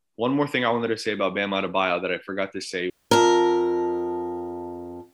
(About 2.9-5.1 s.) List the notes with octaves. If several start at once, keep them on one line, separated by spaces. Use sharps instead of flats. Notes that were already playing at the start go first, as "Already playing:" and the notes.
F2 A#4